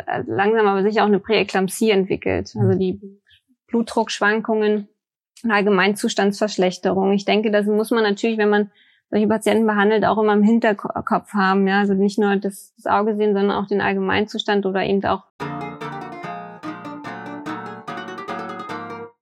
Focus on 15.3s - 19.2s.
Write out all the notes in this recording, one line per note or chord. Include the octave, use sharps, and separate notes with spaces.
F2 D3 F3 A#3 G#4
G#4
F2 D3 F3 A#3 A4
G4
F#4
F4
A#2 F3 G#3
A#2 F3 G#3 D#4
D4
A#2 F#3 A3 C4
D4
A#2 F#3 A3 D#4
G#4
A2 F#3 A#3 G#4
F#4
F#4
G4
A2 F#3 A#3 G#4
A4
G#4
G#4
G#2 F3 A#3 A4
A#4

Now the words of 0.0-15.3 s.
langsam aber sicher auch eine Präeklampsie entwickelt. Also die Blutdruckschwankungen Allgemeinzustandsverschlechterung. Ich denke, das muss man natürlich, wenn man solche Patienten behandelt, auch immer im Hinterkopf haben. Ja, also nicht nur das, das Auge sehen, sondern auch den Allgemeinzustand oder eben auch